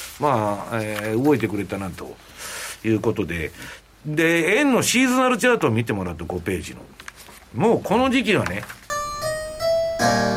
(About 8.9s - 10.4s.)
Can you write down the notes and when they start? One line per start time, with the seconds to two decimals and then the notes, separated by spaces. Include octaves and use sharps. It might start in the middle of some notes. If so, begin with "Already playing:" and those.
Already playing: D5
9.22 D#5
9.60 E5
9.99 C2 A#2 G3 A#3 D#4 G#5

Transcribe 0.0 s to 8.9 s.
まあ、えー動いてくれたなということで。で、円のシーズナルチャートを見てもらうと5ページの。もうこの時期はね、